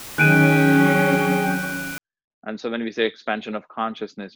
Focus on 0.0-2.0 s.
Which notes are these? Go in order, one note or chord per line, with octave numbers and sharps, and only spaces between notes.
D#3 F#3 C#4 G#4 G5 F#6 D7 D#7